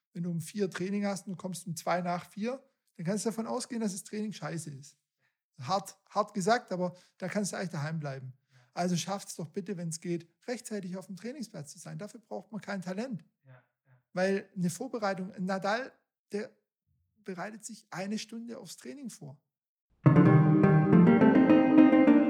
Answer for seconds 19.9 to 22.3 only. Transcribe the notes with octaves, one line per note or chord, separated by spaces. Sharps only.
C3 D#3
D3 F3
D#3 G3
D#3 G3
F3 A3
G3 A#3
A3 C4
C4 D#4
C4 D#4
C4 D#4
C4 D#4
A#3 D4